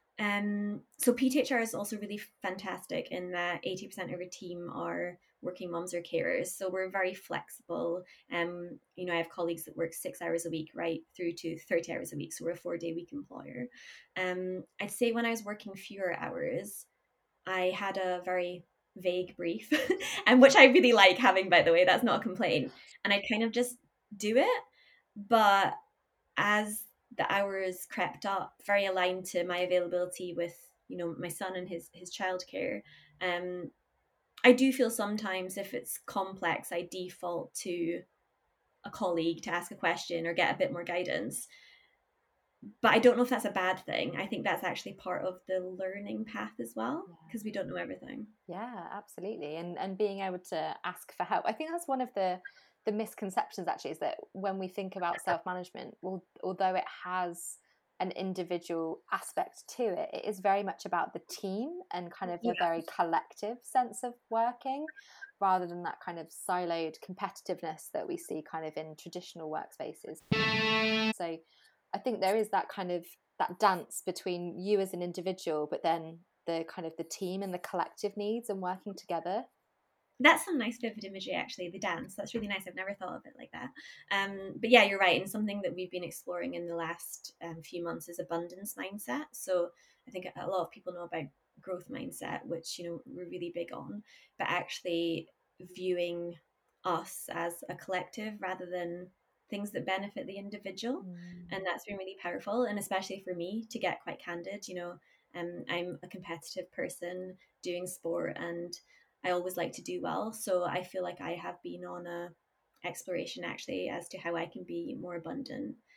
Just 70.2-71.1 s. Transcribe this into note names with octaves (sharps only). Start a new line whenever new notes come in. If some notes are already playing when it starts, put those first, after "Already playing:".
A3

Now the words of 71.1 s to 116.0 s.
So I think there is that kind of that dance between you as an individual, but then the kind of the team and the collective needs and working together. That's some nice vivid imagery actually the dance. That's really nice. I've never thought of it like that. Um, but yeah you're right. And something that we've been exploring in the last um, few months is abundance mindset. So i think a lot of people know about growth mindset which you know we're really big on. But actually viewing us as a collective rather than things that benefit the individual mm. and that's been really powerful and especially for me to get quite candid you know um, i'm a competitive person doing sport and I always like to do well. So I feel like I have been on a exploration actually as to how I can be more abundant